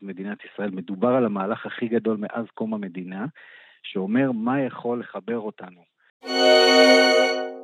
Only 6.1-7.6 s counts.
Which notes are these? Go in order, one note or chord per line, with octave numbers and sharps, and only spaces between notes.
C4 F#4 A#4 D#5 F#6 C#7